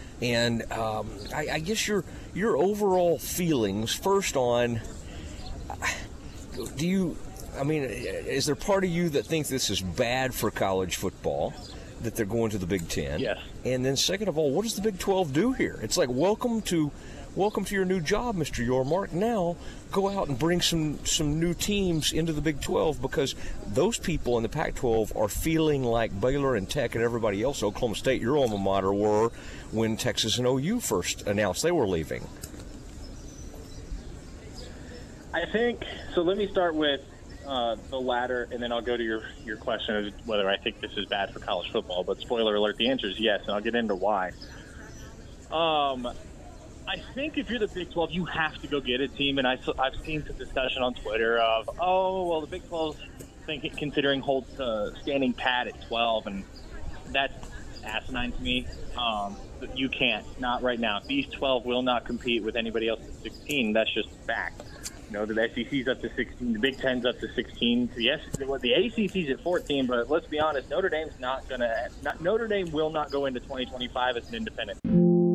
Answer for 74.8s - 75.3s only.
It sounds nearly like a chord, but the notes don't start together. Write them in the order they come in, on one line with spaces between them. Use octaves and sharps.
C4 A3 F3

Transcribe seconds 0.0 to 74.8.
and um, I, I, guess your your overall feelings first on do you I mean is there part of you that thinks this is bad for college football that they're going to the Big Ten? Yes. And then second of all, what does the Big Twelve do here? It's like welcome to welcome to your new job, Mr. Yormark. Now go out and bring some some new teams into the Big 12 because those people in the Pac-12 are feeling like Baylor and Tech and everybody else, Oklahoma State, your alma mater, were when Texas and OU first announced they were leaving. I think so. Let me start with uh, the latter, and then I'll go to your your question of whether I think this is bad for college football. But spoiler alert, the answer is yes, and I'll get into why. Um, I think if you're the Big 12, you have to go get a team. And I, I've seen some discussion on Twitter of, oh, well, the Big 12 thinking considering hold uh, standing pat at 12, and that's asinine to me. Um, you can't, not right now. These 12 will not compete with anybody else at 16. That's just fact. Know, the SEC's up to 16, the Big Ten's up to 16. Yes, well, the ACC's at 14, but let's be honest, Notre Dame's not going to. Notre Dame will not go into 2025 as an independent.